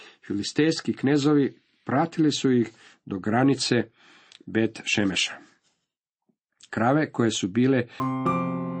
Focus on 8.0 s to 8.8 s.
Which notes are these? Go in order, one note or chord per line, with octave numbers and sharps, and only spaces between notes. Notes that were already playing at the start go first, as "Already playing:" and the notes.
Already playing: C3 C6
F3 D6